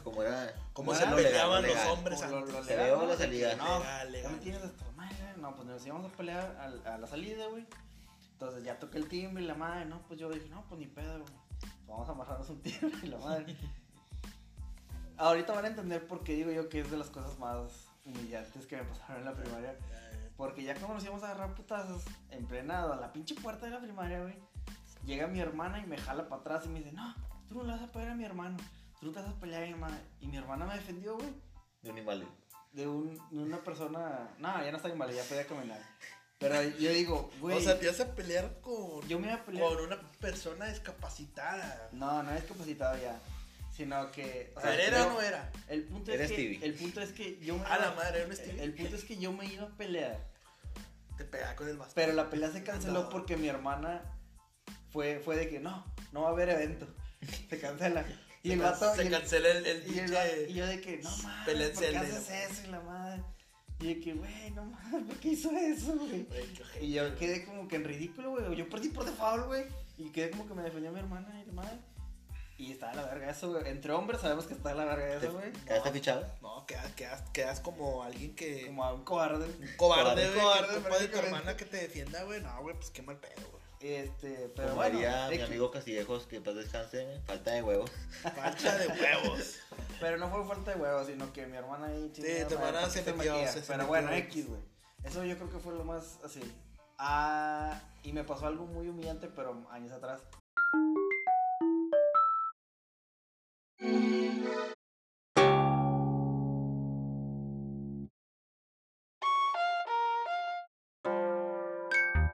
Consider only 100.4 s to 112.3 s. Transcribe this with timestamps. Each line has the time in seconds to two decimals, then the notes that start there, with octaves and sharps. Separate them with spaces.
100.57 F6
100.74 D#4
100.96 G4
101.11 C7
101.27 F#5
101.61 E4
101.93 D5
102.15 E6
103.76 A3 B3 F#4 G5 C#7
104.36 A4 B4 D#5
105.37 C#2 G4 C#5
109.22 C#6
109.56 F5
109.87 A#4
110.28 F5
111.05 F3 G3
111.91 G6 C#7
112.15 D#2